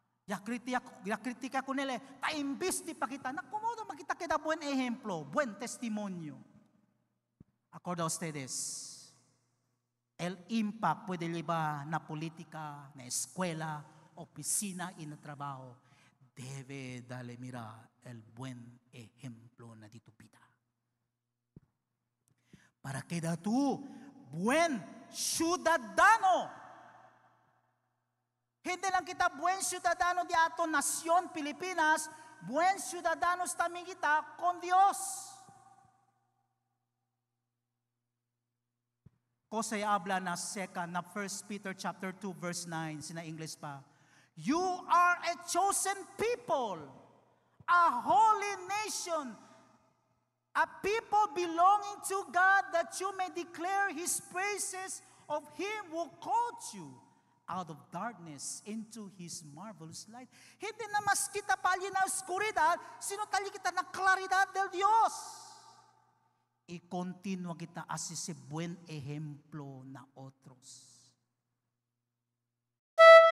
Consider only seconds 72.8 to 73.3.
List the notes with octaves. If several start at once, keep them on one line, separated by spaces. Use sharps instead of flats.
E5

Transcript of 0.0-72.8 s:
Ya kritika, ya kritika ko nila, ta imbis di pa kita, nakumodo makita kita buen ejemplo, buen testimonio. Acordo a ustedes, el impact puede llevar na política, na escuela, oficina y na trabajo. Debe darle mira el buen ejemplo di tu vida. Para que da tú buen ciudadano. Hindi lang kita buen ciudadano di ato nasyon Pilipinas, buen ciudadanos también kita con Dios. Cosa habla na second, na 1 Peter chapter 2 verse 9, sina English pa. You are a chosen people, a holy nation, a people belonging to God that you may declare His praises of Him who called you out of darkness into His marvelous light. Hindi na mas kita pali na oskuridad, sino tali kita na klaridad del Dios y continua kita as ese buen ejemplo na otros.